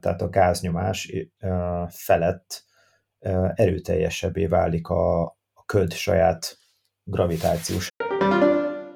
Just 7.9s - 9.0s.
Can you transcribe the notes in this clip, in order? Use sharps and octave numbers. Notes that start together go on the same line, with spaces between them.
A#4
G4
G3
F4
D4